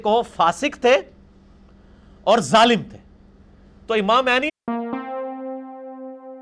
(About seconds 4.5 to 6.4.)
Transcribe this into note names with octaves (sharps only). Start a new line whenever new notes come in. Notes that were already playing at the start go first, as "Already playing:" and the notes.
A#3
C4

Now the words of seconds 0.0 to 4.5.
کہو فاسق تھے اور ظالم تھے۔ تو امام عینی